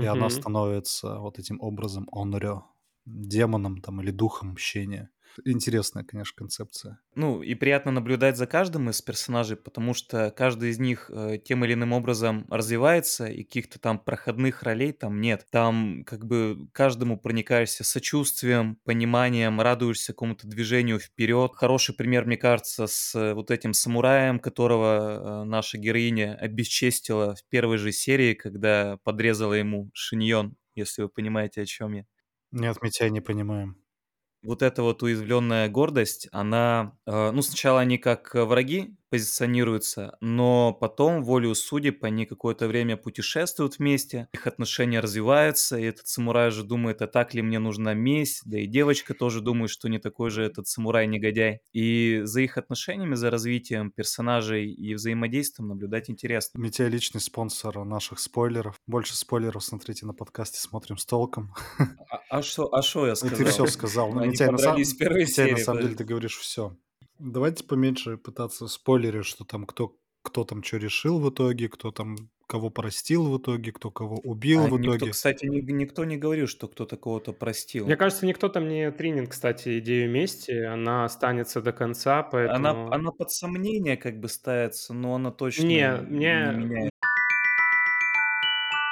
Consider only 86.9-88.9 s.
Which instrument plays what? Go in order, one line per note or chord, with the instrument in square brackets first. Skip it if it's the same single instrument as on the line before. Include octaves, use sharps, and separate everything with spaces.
[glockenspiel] B5 D6 F#6 A6
B6
D7
B6
B5 E6 B6
B6
B6
D7
A5 F#6 D7
F#7
A5 D6 F#6 E7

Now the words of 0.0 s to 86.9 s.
И она становится вот этим образом Онрё, демоном там или духом мщения. Интересная, конечно, концепция. Ну, и приятно наблюдать за каждым из персонажей, потому что каждый из них э, тем или иным образом развивается, и каких-то там проходных ролей там нет. Там как бы каждому проникаешься сочувствием, пониманием, радуешься какому-то движению вперед. Хороший пример, мне кажется, с э, вот этим самураем, которого э, наша героиня обесчестила в первой же серии, когда подрезала ему шиньон, если вы понимаете, о чем я. Нет, Митя, не понимаем вот эта вот уязвленная гордость, она, э, ну, сначала они как враги позиционируются, но потом, волею судеб, они какое-то время путешествуют вместе, их отношения развиваются, и этот самурай же думает, а так ли мне нужна месть, да и девочка тоже думает, что не такой же этот самурай-негодяй. И за их отношениями, за развитием персонажей и взаимодействием наблюдать интересно. Митя личный спонсор наших спойлеров. Больше спойлеров смотрите на подкасте «Смотрим с толком». А что а шо я сказал? Ты все сказал. Они Митя, на, сам... Митя, на самом деле ты говоришь все. Давайте поменьше пытаться спойлерить, что там кто, кто там что решил в итоге, кто там кого простил в итоге, кто кого убил а в никто, итоге. Кстати, никто не говорил, что кто-то кого-то простил. Мне кажется, никто там не тренинг, кстати, идею мести, она останется до конца, поэтому... Она, она под сомнение как бы ставится, но она точно не, не мне, меняется.